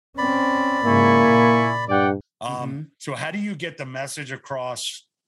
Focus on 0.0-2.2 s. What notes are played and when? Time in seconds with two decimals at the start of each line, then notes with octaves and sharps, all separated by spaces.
0.18 C4 C#4 D5 B5
0.85 G#2 C#3 A#3 E4 G#5 C#6
1.25 A#2
1.89 G2 D5 F#5 G5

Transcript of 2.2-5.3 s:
Um, mm-hmm. So how do you get the message across?